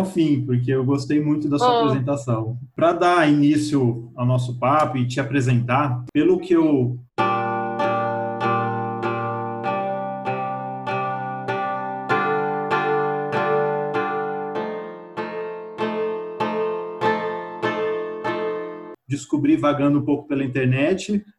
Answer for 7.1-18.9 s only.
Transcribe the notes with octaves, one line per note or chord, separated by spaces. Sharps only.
A#2 G3 D4
A#2 G3 D4
A#2 G3 D4
A#2 G3 D4
C3 G3 D4
C3 G3 D4
C3 G3 D4
C3 G3 D4
D3 G3 D4 F4
D3 G3 D4 F4
D3 G3 D4 F4
D3 G3 D4 F4
F3 A3 D#4
F3 A3 D#4
F3 A3 D#4
F3 A3 D#4
F3 A3 D#4 A4
F3 A3 D#4 A4
F3 A3 D#4 A4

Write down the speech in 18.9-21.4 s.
descobri vagando um pouco pela internet.